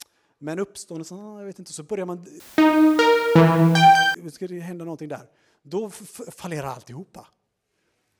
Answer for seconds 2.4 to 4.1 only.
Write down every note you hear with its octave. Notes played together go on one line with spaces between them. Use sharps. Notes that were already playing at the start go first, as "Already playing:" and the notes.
D#4
A#4
E3
G5
G6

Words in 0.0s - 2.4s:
Men uppståndelsen, ah, jag vet inte, så börjar man,